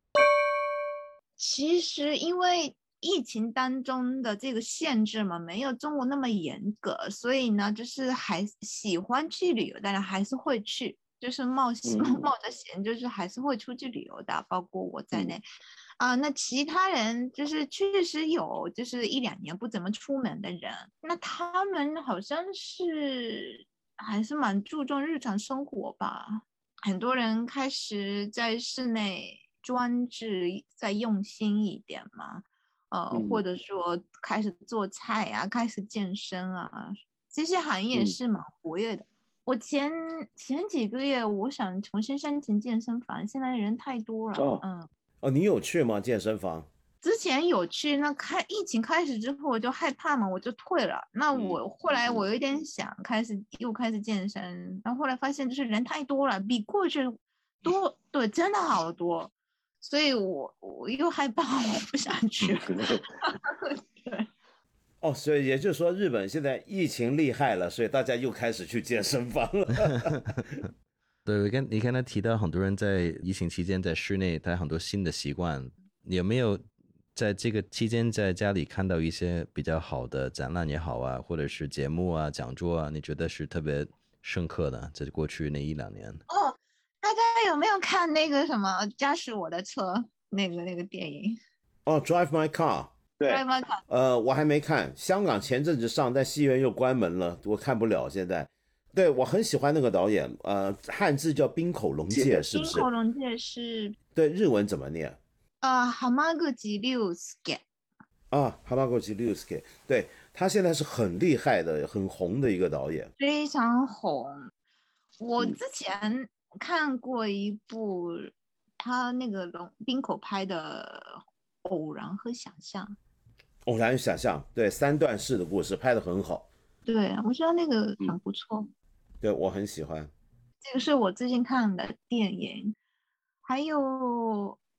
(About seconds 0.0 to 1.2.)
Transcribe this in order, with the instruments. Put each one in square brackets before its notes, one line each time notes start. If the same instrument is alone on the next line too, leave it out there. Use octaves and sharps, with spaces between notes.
[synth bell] D5 C#6 G6 C#7 D7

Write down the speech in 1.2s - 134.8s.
其实因为疫情当中的这个限制嘛，没有中国那么严格，所以呢，就是还喜欢去旅游，大家还是会去。就是冒险 冒着险，就是还是会出去旅游的，包括我在内，啊，那其他人就是确实有，就是一两年不怎么出门的人，那他们好像是还是蛮注重日常生活吧，很多人开始在室内专制再用心一点嘛，呃，或者说开始做菜啊，开始健身啊，这些行业是蛮活跃的。我前前几个月，我想重新申请健身房，现在人太多了。哦，嗯，哦，你有去吗？健身房？之前有去，那开疫情开始之后，我就害怕嘛，我就退了。那我后来我有点想开始又开始健身，然后后来发现就是人太多了，比过去多，对，真的好多，所以我我又害怕，我不想去。对。哦，所以也就是说，日本现在疫情厉害了，所以大家又开始去健身房了。对，我跟你刚才提到很多人在疫情期间在室内他很多新的习惯，有没有在这个期间在家里看到一些比较好的展览也好啊，或者是节目啊、讲座啊？你觉得是特别深刻的？在过去那一两年。哦，大家有没有看那个什么《驾驶我的车》那个那个电影？哦，《Drive My Car》。对，呃，我还没看。香港前阵子上，但戏院又关门了，我看不了。现在，对我很喜欢那个导演，呃，汉字叫冰口龙介，是不是？冰口龙介是。对，日文怎么念？啊，蛤蟆个吉六斯给。啊，蛤蟆个吉六斯给。对他现在是很厉害的、很红的一个导演，非常红。我之前看过一部他那个龙冰口拍的《偶然和想象》。偶然想象，对三段式的故事拍的很好，对我觉得那个很不错，对我很喜欢。这个是我最近看的电影，还有